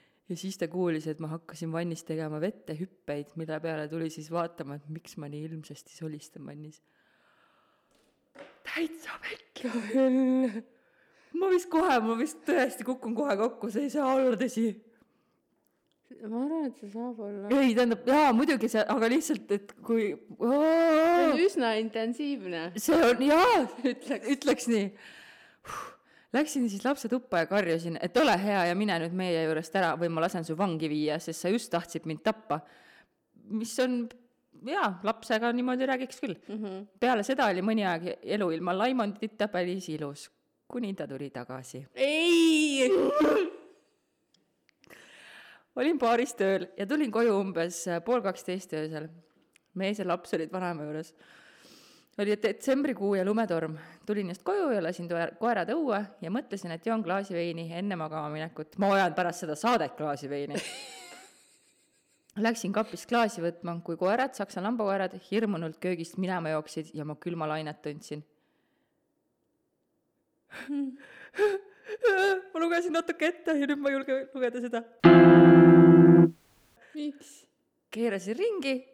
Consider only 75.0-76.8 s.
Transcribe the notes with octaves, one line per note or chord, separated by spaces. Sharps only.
E3 F3 C4 E4 F4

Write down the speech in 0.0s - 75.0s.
ja siis ta kuulis, et ma hakkasin vannis tegema vette hüppeid, mille peale tuli siis vaatama, et miks ma nii ilmsesti solistan vannis täitsa pekki ma vist kohe, ma vist tõesti kukun kohe kokku, see ei saa olla tõsi. ma arvan, et see saab olla. ei, tähendab, jaa, muidugi see, aga lihtsalt, et kui. see on üsna intensiivne. see on, jaa, ütleks, ütleks nii. Läksin siis lapse tuppa ja karjusin, et ole hea ja mine nüüd meie juurest ära või ma lasen su vangi viia, sest sa just tahtsid mind tappa. mis on jaa, lapsega niimoodi räägiks küll mm. -hmm. peale seda oli mõni aeg elu ilma Laimondita päris ilus, kuni ta tuli tagasi. ei olin baaris tööl ja tulin koju umbes pool kaksteist öösel. mees ja laps olid vanaema juures. oli detsembrikuu ja lumetorm. tulin just koju ja lasin koerad õue ja mõtlesin, et joon klaasi veini enne magama minekut. ma vajan pärast seda saadet klaasi veini. Läksin kapist klaasi võtma, kui koerad, saksa lambakoerad, hirmunult köögist minema jooksid ja ma külma lainet tundsin. ma lugesin natuke ette ja nüüd ma ei julge lugeda seda